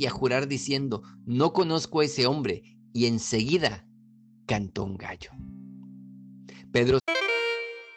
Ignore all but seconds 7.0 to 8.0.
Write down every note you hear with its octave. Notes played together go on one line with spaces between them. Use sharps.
E4
C5
G4
A#4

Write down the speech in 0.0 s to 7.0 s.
y a jurar diciendo, no conozco a ese hombre, y enseguida cantó un gallo. Pedro